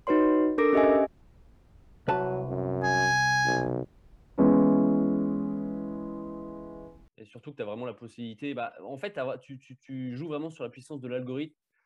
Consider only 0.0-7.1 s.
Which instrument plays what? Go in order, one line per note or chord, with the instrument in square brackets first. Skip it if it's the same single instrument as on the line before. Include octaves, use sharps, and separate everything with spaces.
[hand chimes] D#4 F#4 B4 C#5 C6
D4 A4 A#4 D6 A#6 D7
C#4 G4 D#5 E5 G#5
[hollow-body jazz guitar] C2 B4 A5 [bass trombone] F#3
[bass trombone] F#2
[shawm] G#5
[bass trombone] B1
[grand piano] E3 G#3 B3 C#4 E4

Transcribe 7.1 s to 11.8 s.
Et surtout que tu as vraiment la possibilité. Bah, en fait, tu, tu, joues vraiment sur la puissance de l'algorithme.